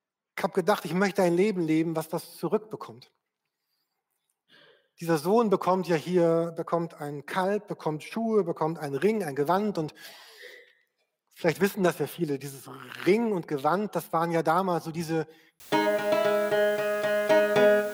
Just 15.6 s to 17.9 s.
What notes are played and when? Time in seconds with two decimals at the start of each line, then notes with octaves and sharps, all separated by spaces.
15.72 G#3 D#4
15.98 G#3
16.12 E4
16.24 G#3
16.51 G#3
16.78 G#3
17.03 G#3
17.29 G#3 D#4
17.56 G#3 B3